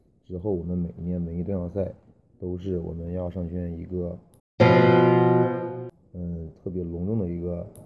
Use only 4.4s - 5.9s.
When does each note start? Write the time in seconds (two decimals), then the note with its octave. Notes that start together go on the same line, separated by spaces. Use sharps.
4.60 B2 F3